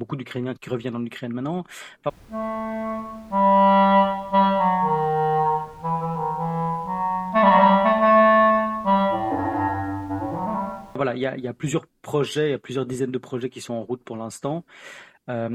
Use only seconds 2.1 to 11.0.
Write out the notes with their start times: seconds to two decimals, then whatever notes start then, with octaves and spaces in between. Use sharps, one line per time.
2.31 A3
3.32 G3
4.33 G3
4.58 F#3
4.83 D#3
5.84 E3
6.01 E3
6.17 D#3
6.35 E3
6.84 F#3
7.35 A3
7.43 G3
7.51 F#3
7.58 G3
7.85 A3
8.01 A3
8.86 G3
9.11 A2
9.31 F#2
9.36 G2
9.45 A2
9.53 G2
9.69 G2
9.87 G2
10.09 G2
10.20 A2
10.32 E3
10.37 F#3
10.47 A3
10.54 G3